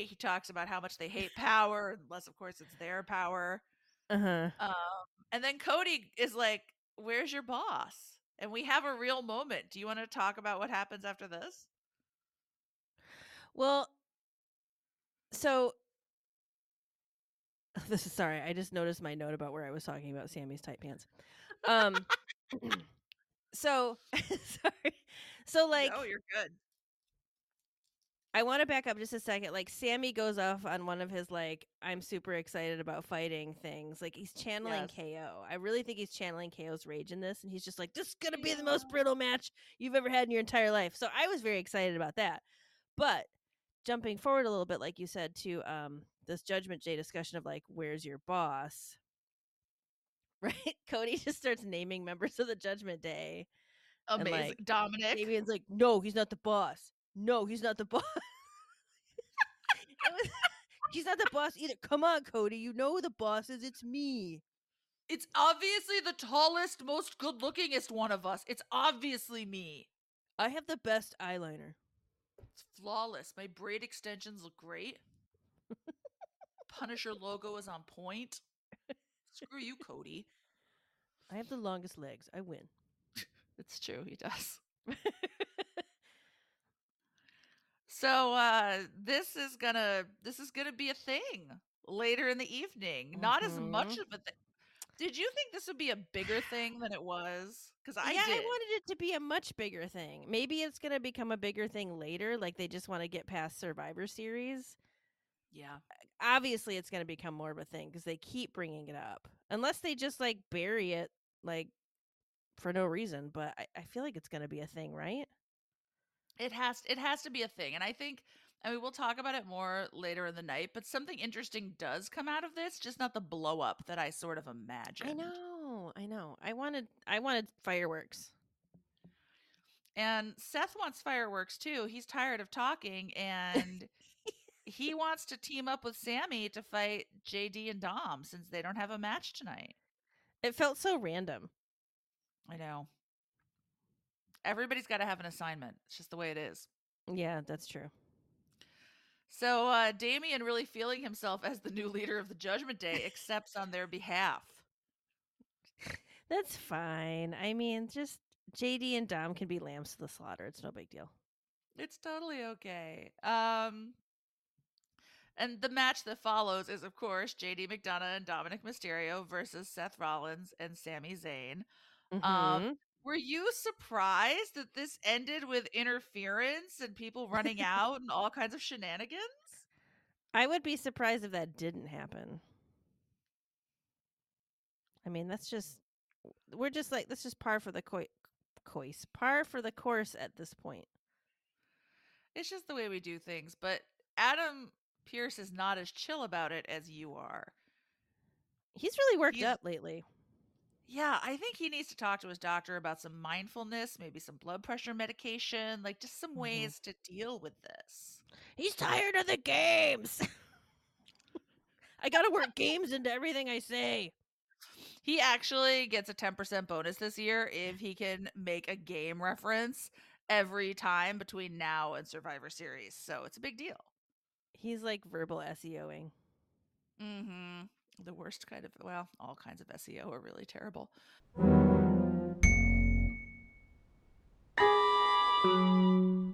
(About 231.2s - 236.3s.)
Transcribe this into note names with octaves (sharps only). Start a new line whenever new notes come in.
E2 D#3 E3 F#3 G3 B3
F3
F1 A#3 C#7
G#4 B5 D6 A#6
F#3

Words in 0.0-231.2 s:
He talks about how much they hate power, unless of course it's their power. Uh huh. Um, and then Cody is like, "Where's your boss?" And we have a real moment. Do you want to talk about what happens after this? Well, so this is sorry. I just noticed my note about where I was talking about Sami's tight pants. Um, so sorry. So like, oh, you're good. I want to back up just a second. Like Sami goes off on one of his like I'm super excited about fighting things. Like he's channeling Yes. KO. I really think he's channeling KO's rage in this and he's just like this is going to be the most brutal match you've ever had in your entire life. So I was very excited about that. But jumping forward a little bit like you said to um this judgment day discussion of like where's your boss? Right? Cody just starts naming members of the judgment day. And, Amazing. like, Dominik. Damian's like, no, he's not the boss. No, he's not the boss. Was- he's not the boss either. Come on, Cody. You know who the boss is. It's me. It's obviously the tallest, most good lookingest one of us. It's obviously me. I have the best eyeliner. It's flawless. My braid extensions look great. Punisher logo is on point. Screw you, Cody. I have the longest legs. I win. It's true, he does. So uh this is gonna this is gonna be a thing later in the evening. Not as much Mhm. of a thing. Did you think this would be a bigger thing than it was? Because I yeah, did. I wanted it to be a much bigger thing. Maybe it's going to become a bigger thing later. Like they just want to get past Survivor Series. yeah. Obviously, it's going to become more of a thing because they keep bringing it up. Unless they just like bury it, like for no reason. But I, I feel like it's going to be a thing, right? It has it has to be a thing. And I think I mean we'll talk about it more later in the night, but something interesting does come out of this, just not the blow up that I sort of imagined. I know, I know. I wanted, I wanted fireworks. And Seth wants fireworks too. He's tired of talking and he wants to team up with Sami to fight JD and Dom since they don't have a match tonight. It felt so random. I know. Everybody's got to have an assignment. It's just the way it is. Yeah, that's true. So uh Damian really feeling himself as the new leader of the Judgment Day accepts on their behalf. That's fine. I mean, just JD and Dom can be lambs to the slaughter. It's no big deal. It's totally okay. Um and the match that follows is of course JD McDonagh and Dominik Mysterio versus Seth Rollins and Sami Zayn. Um, Mhm. Were you surprised that this ended with interference and people running out and all kinds of shenanigans? I would be surprised if that didn't happen. I mean, that's just we're just like that's just par for the coi- course, par for the course at this point. It's just the way we do things, but Adam Pearce is not as chill about it as you are. He's really worked He's- up lately. Yeah, I think he needs to talk to his doctor about some mindfulness, maybe some blood pressure medication, like just some Mhm. ways to deal with this. He's tired of the games. I got to work games into everything I say. He actually gets a 10% bonus this year if he can make a game reference every time between now and Survivor Series. So it's a big deal. He's like verbal SEOing. Mm-hmm. The worst kind of well, all kinds of SEO are really terrible.